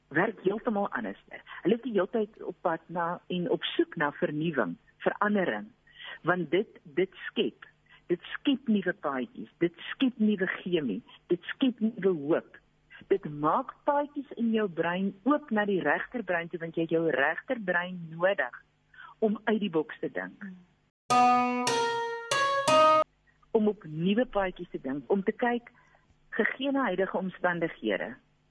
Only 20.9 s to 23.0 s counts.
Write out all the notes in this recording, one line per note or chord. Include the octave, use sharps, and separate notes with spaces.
B3
A#4
C#5
D#4